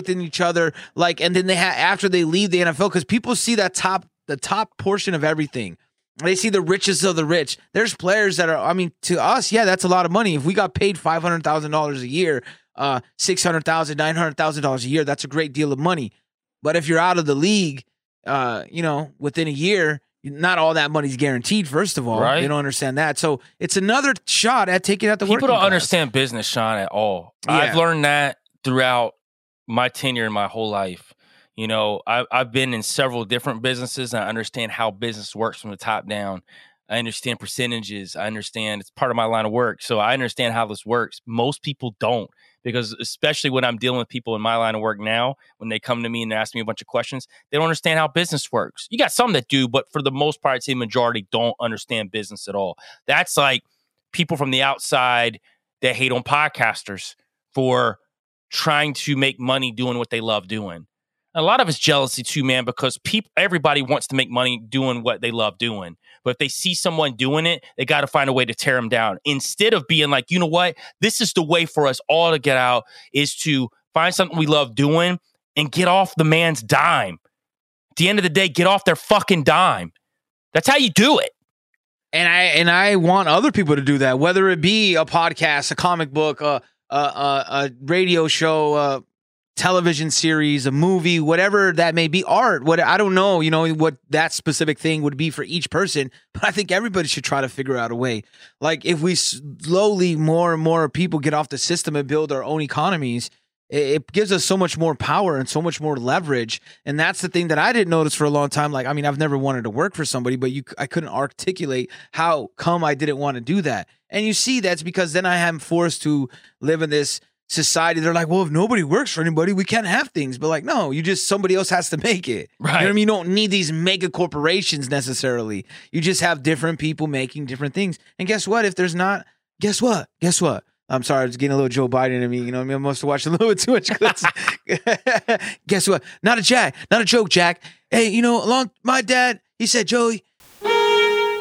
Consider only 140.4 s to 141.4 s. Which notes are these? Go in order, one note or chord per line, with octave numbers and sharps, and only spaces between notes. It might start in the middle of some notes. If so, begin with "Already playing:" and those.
G#4 A#4